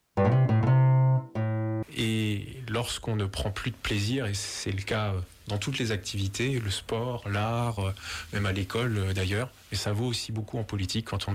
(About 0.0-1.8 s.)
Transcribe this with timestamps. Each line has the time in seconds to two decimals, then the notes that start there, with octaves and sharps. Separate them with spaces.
0.17 G2
0.25 A2
0.32 C3
0.49 A2
0.63 A2
0.67 C3
1.35 A2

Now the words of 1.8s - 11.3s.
Et lorsqu'on ne prend plus de plaisir, et c'est le cas dans toutes les activités, le sport, l'art, euh, même à l'école euh, d'ailleurs, mais ça vaut aussi beaucoup en politique quand on ne